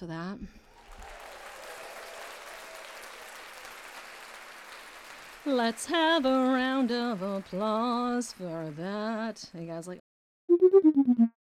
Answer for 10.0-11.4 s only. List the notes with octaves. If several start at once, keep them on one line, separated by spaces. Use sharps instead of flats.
F4
F#4
G4
D#4
C#4
B3
A#3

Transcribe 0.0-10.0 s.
that. Let's have a round of applause for that. You guys like,